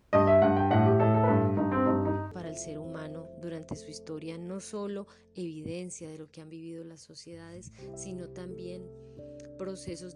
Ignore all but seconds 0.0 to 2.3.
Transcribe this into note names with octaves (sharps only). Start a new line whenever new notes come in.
G2 D#5
E5
G2 F#5
G5
A2 F#5
G4
A2 A4
A4
B4
G2 A4
G2 D#4
C4
G2 D#4
D#4